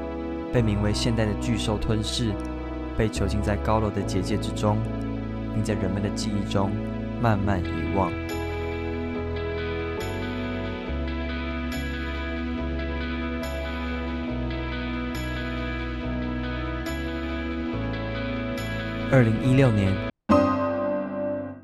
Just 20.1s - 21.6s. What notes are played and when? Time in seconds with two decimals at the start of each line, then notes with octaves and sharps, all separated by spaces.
20.29 G1 C4 D4 C6 D#6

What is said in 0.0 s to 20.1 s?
被名为现代的巨兽吞噬，被囚禁在高楼的结界之中，并在人们的记忆中慢慢遗忘。二零一六年，